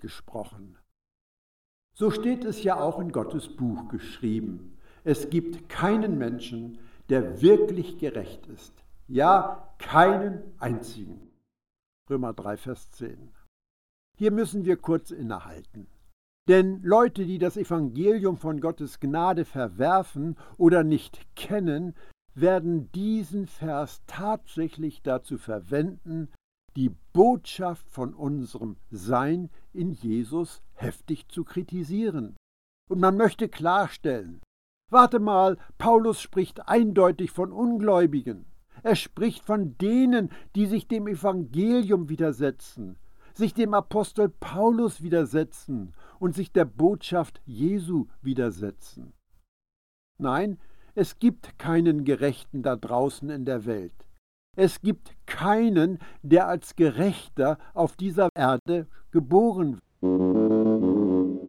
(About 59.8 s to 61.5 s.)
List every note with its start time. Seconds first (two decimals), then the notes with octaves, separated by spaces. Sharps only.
60.02 F#2
60.18 F#2
60.34 A2
60.49 A2
60.64 A2
60.80 F#2
60.93 G#2
61.07 F#2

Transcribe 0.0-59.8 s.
gesprochen. So steht es ja auch in Gottes Buch geschrieben. Es gibt keinen Menschen, der wirklich gerecht ist. Ja, keinen einzigen. Römer 3, Vers 10. Hier müssen wir kurz innehalten. Denn Leute, die das Evangelium von Gottes Gnade verwerfen oder nicht kennen, werden diesen Vers tatsächlich dazu verwenden, die Botschaft von unserem Sein in Jesus heftig zu kritisieren. Und man möchte klarstellen, warte mal, Paulus spricht eindeutig von Ungläubigen. Er spricht von denen, die sich dem Evangelium widersetzen, sich dem Apostel Paulus widersetzen und sich der Botschaft Jesu widersetzen. Nein, es gibt keinen Gerechten da draußen in der Welt. Es gibt keinen, der als Gerechter auf dieser Erde geboren